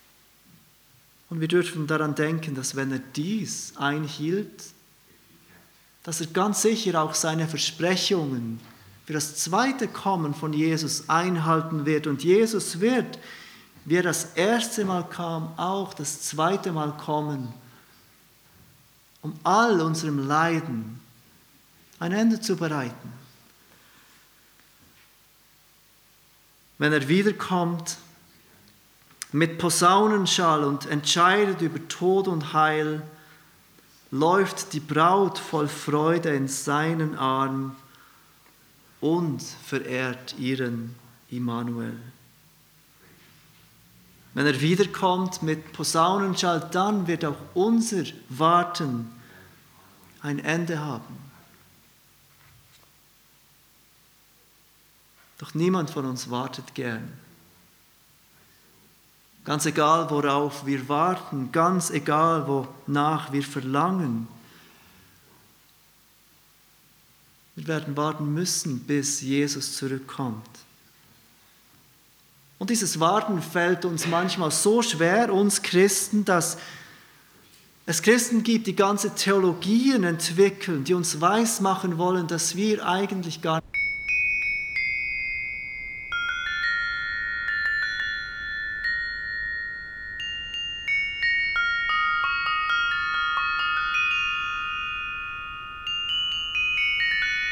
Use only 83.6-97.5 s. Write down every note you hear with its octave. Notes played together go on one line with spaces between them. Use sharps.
C#7
D#7
C#7
C7
F6
F#6
A6
A#6
A6
A6
F#6
A6
A#6
F7
F7
C#7
A#6
F6
D#6
C#6
D#6
F6
A6
F6
C#6
D#6
F#6
D#7
F7
F7
F#7
F7
D#7
C#7
A#6
A6
F#6